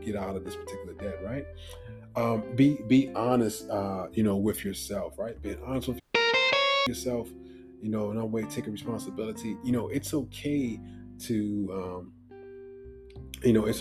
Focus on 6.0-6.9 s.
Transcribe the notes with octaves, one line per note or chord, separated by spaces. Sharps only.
A#4
C5
C#5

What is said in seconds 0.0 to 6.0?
get out of this particular debt, right? Um, be be honest, uh, you know, with yourself, right? Being honest with